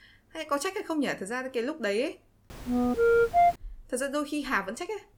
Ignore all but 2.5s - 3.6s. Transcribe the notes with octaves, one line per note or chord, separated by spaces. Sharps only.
B3
A#4
F5